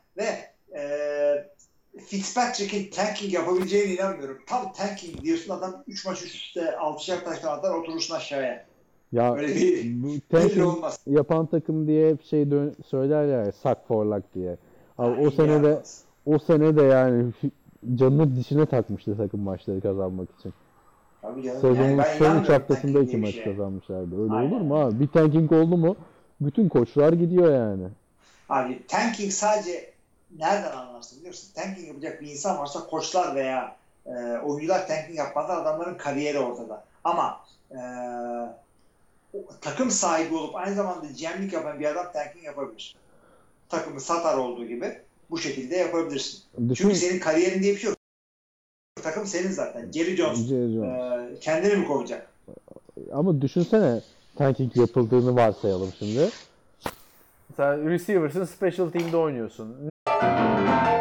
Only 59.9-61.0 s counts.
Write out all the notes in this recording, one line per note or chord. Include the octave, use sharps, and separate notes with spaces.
G#4 D5 E5 A5
F#2 B2 F5 F#6
A#1 A2 C3
G2 G3
B1 E2 C4
A#4 F5 A5